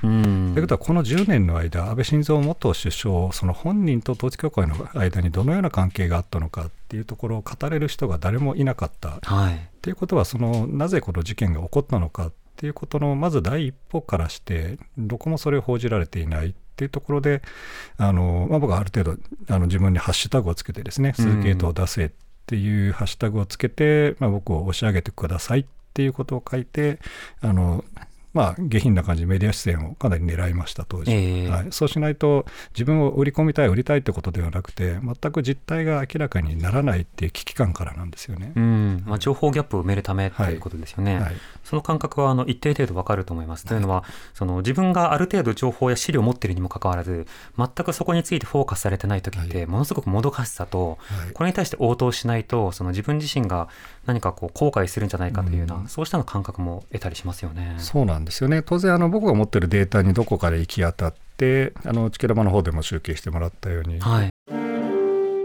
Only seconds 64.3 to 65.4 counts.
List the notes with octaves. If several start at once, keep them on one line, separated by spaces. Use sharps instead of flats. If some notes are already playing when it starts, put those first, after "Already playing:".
D3 A#3
G4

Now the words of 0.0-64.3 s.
うんということは、この10年の間、安倍晋三元首相、その本人と統一教会の間にどのような関係があったのかっていうところを語れる人が誰もいなかった。はい。っていうことはそのなぜこの事件が起こったのかっていうことのまず第一歩からしてどこもそれを報じられていない。っていうところであの、まあ、僕はある程度あの自分にハッシュタグをつけてですね鈴木エイトを出せっていうハッシュタグをつけて、まあ、僕を押し上げてくださいっていうことを書いてあのまあ、下品な感じでメディア出演をかなり狙いました、当時。ええはい、そうしないと、自分を売り込みたい、売りたいってことではなくて、全く実態が明らかにならないっていう危機感からなんですよね。うんまあ、情報ギャップを埋めるためということですよね。はいその感覚はあの一定程度わかると思います。というのは、その自分がある程度情報や資料を持っているにもかかわらず、全くそこについてフォーカスされてない時って、ものすごくもどかしさと、はいこれに対して応答しないと、その自分自身が何かこう後悔するんじゃないかというような、そうしたの感覚も得たりしますよね。そうなんですよね。当然、あの僕が持ってるデータにどこかで行き当たって、あのチケラバの方でも集計してもらったように、はい。